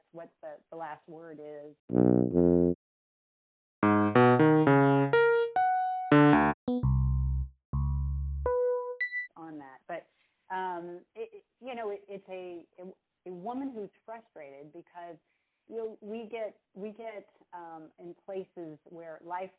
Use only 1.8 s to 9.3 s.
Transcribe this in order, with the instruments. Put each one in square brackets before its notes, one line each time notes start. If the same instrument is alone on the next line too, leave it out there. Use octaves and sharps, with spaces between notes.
[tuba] B1
F2
[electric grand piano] G#2
B2
D#3
C#3
A#4
F#5
D3
D2
[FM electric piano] B3
C2
C#2
B4
B6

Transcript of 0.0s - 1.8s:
what the the last word is